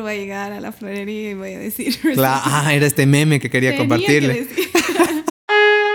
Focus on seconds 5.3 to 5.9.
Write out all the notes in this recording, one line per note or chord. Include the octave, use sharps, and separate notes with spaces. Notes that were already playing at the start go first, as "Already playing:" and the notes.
G#4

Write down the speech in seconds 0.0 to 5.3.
voy a llegar a la florería y voy a decir. Claro, ah, era este meme que quería compartirle.